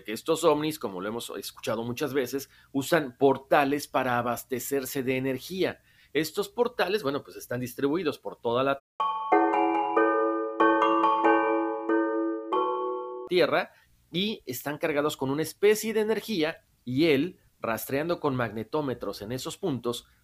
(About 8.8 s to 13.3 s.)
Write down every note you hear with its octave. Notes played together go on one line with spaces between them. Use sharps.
A5 C#6
E4 G#4 C#5 F#5 A5
G#5 B5
G#5 B5
E4 A4 C#5
E4 A4 C#5 A5 C#6
B5 D6
A5 C#6
E4 A4 C#5 G#5 B5
E4 A4 C#5
F#4 B4 A5 C#6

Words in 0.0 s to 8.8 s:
que estos ovnis, como lo hemos escuchado muchas veces, usan portales para abastecerse de energía. Estos portales, bueno, pues están distribuidos por toda la